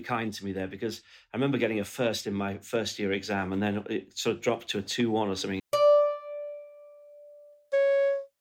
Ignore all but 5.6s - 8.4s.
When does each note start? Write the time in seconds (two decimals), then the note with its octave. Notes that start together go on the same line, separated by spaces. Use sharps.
5.73 D5
7.73 C#5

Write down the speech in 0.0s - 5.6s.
kind to me there because I remember getting a first in my first year exam, and then it sort of dropped to a two-one or something